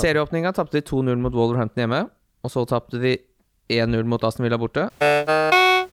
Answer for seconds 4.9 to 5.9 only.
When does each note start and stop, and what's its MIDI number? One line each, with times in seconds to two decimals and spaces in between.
5.01 5.19 50
5.28 5.50 51
5.52 5.79 66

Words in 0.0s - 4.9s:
serieåpninga tapte de 2-0 mot Wolverhampton hjemme, og så tapte de 1-0 mot Aston Villa borte.